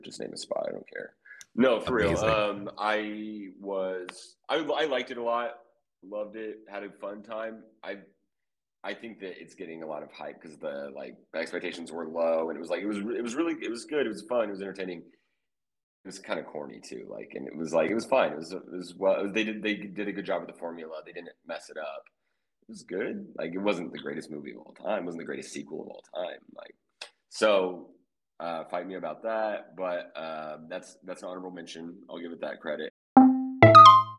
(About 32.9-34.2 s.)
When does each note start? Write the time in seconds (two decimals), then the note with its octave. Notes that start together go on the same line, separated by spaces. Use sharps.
33.17 C4
33.62 A2 E5
33.75 D#6
33.85 C6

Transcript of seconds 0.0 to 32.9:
Just name a spot. I don't care. No, for Amazing. real. Um, I was I I liked it a lot. Loved it. Had a fun time. I I think that it's getting a lot of hype because the like expectations were low, and it was like it was it was really it was good. It was fun. It was entertaining. It was kind of corny too. Like, and it was like it was fine. It was it was well. They did they did a good job with the formula. They didn't mess it up it was good. Like it wasn't the greatest movie of all time. It wasn't the greatest sequel of all time. Like so, uh, fight me about that. But uh, that's that's an honorable mention. I'll give it that credit.